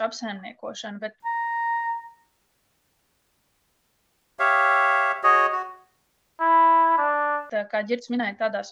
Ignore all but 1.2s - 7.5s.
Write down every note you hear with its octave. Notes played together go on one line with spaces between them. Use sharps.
A#5
G4 C#5 E5 F5
F#4 G#4 C#5 D#5
F#4
E4
D4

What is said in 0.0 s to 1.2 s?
apsaimniekošanu, bet,